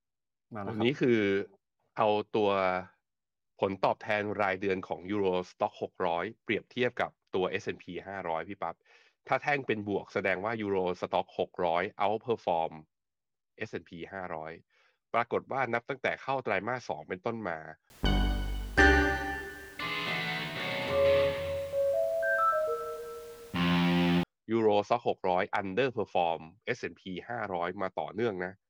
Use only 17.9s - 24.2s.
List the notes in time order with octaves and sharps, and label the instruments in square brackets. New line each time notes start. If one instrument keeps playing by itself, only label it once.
[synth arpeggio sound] G1 F#5
[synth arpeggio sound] C#2 D4 F#6 [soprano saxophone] G4 [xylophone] G6 A6 A#6
[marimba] E3 C6 D6 [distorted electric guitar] D4 G#4 [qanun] A4 B4
[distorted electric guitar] D3 A3 [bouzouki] D#4 F#4
[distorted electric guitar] C2 B2 [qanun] C#4 A5 A#5
[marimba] F2 C6 D6 [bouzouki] C#3 [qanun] F#3 C#5
[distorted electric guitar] B2 D#3
[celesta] C#5
E5
G6
E6
D#5
A#4
[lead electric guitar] F2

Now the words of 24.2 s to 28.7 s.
Euro Stock 600 underperform S&P 500มาต่อเนื่องนะ